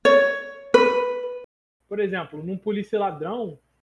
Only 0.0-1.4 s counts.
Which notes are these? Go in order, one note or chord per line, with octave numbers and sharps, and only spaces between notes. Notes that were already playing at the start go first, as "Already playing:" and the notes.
C#5
B4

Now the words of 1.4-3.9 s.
por exemplo, num polícia ladrão,